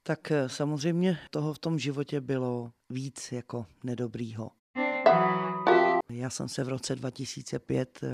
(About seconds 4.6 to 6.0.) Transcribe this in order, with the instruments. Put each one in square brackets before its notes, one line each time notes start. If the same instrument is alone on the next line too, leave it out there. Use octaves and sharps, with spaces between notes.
[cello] C4 D4
[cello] E3 F#3 [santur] B4 B5 D#6 [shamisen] E5 F#5
[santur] F3 C4 [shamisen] F#4 A#4 [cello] G4 E5